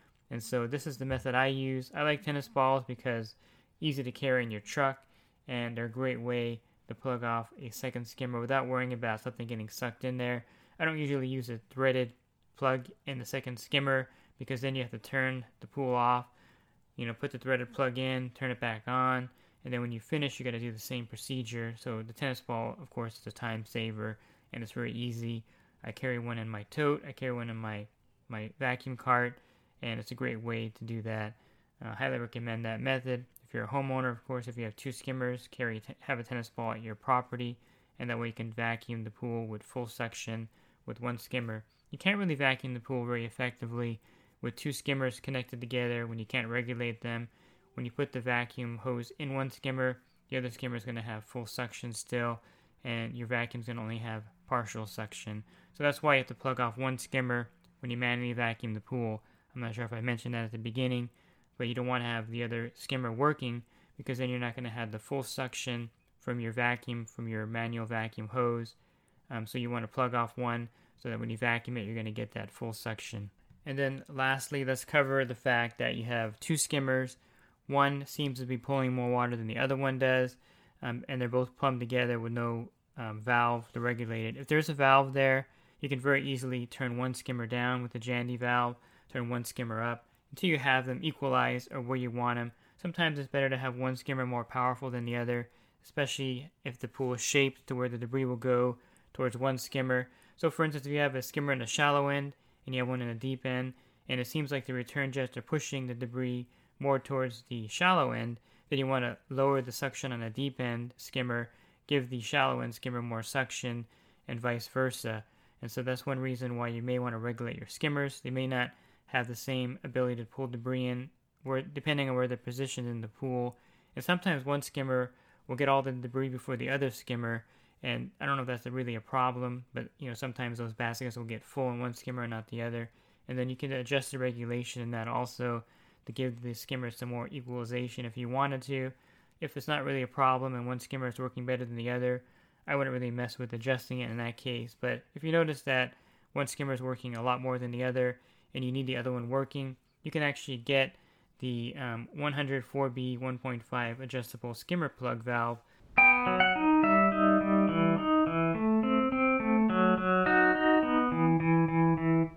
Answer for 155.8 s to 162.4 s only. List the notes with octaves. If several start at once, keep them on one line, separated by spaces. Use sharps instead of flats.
B3 G5
F#3
F#5
D#4
G3 E5
D#4
G3
E3
D#4
E3
A3
C4
C4
A3
F#3
F#3
D#4 F#4
D#4
B3
E3
E3
E3
E3